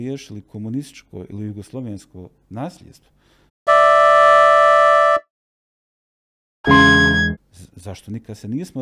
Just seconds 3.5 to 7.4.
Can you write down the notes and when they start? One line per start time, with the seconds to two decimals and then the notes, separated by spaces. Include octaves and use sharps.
3.68 D5 E5
6.67 E2 C#3 G#3 C6 G#6